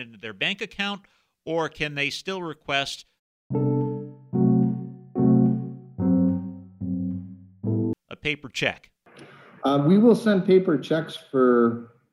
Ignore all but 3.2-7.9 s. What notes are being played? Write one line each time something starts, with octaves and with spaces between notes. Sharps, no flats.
C3 G3 B3 D4 A4
C3 F#3 A3 C4 F#4
C3 F#3 A3 C4 F#4
G2 F#3 C4
G2 F#3 C4
A2 G3 B3 E4 A4